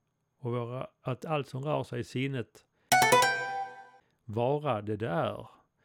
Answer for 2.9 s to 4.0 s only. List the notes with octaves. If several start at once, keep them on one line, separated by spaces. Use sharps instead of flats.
F#5
A4
B4
G5